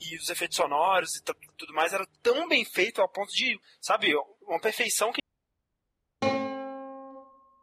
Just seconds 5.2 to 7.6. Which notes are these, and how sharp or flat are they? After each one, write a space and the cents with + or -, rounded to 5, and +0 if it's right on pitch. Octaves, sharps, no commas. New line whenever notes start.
C4 +45